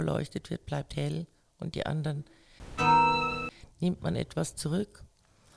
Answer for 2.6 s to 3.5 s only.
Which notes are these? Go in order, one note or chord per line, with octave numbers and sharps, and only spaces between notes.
D#3 B3 D#4 E6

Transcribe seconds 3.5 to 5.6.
nimmt man etwas zurück.